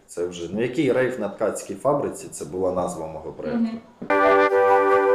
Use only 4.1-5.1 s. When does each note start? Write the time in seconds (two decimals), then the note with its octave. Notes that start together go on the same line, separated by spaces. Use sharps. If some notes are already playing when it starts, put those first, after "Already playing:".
Already playing: D4 G4 B4
4.23 E5
4.49 D4 G4 B4
4.69 G5 B5
4.88 A5 D6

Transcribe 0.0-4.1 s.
Це вже ну, який рейв на ткацькій фабриці, це була назва мого проекту.